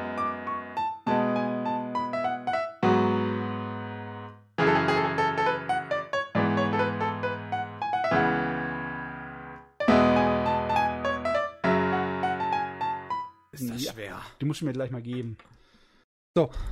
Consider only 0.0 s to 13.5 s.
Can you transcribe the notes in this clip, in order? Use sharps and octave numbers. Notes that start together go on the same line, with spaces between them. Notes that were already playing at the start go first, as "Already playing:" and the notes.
Already playing: F#2 G#3 B3
D6
C#6
A5
B2 G#3 B3 A5
G#5
A5
B5
E5
F#5
F#5
E5
G#2 F#3 B3 F#4
F#2 C#3 E3 G#4
A4
G#4
G#4
A4
G#4
A4
A4
B4
F#5
D5
C#5
G#2 E3 B3 D5
C#5
A4
B4
A4
B4
F#5
G#5
F#5
E5
C#2 C#3 E3 B3 F#5
D5
E2 B2 G#3 B3 E5
G#5
A5
A5
G#5
C#5
E5
D5
F#2 C#3 F#3 E5
F#5
F#5
A5
G#5
A5
B5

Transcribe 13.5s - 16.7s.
ist das Ja. schwer. Die musst du mir gleich mal geben. So,